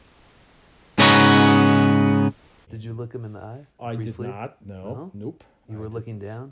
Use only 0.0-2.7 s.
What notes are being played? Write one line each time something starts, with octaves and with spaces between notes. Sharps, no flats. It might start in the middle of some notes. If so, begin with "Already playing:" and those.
G#2 C#3 B3 C#4 D#4 F#4